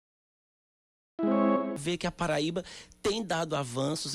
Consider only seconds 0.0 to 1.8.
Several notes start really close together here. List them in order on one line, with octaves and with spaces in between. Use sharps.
E4 G#3 C4 C#5